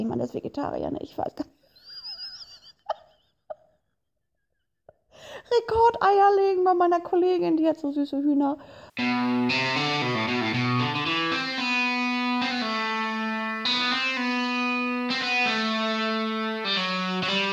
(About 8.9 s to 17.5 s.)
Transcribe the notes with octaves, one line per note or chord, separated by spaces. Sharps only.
B2
C3
D3
B2
A2
B2
A2
B2
D3
D3
E3
C4
B3
C4
B3
A3
B3
C4
B3
C4
B3
A3
G3
F#3
F#3
G3